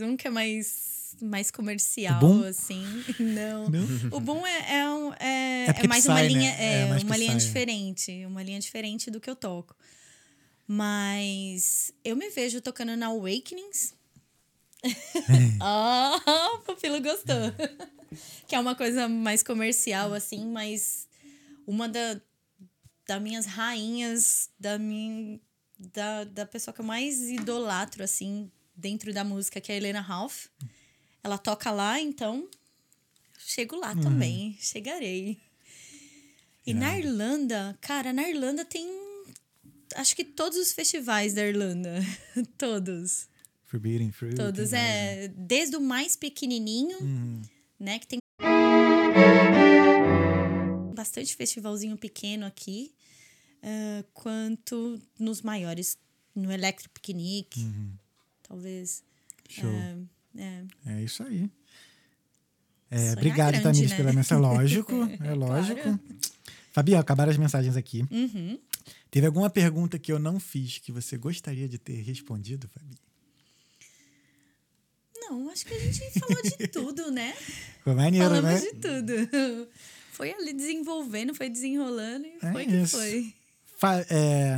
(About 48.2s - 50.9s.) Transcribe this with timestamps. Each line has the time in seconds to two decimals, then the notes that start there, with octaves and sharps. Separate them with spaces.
48.43 A#3 E4 G#4
49.13 F#3 G3 E4 A4 A#4 C#5
49.53 D4 G4
50.00 F#2 E3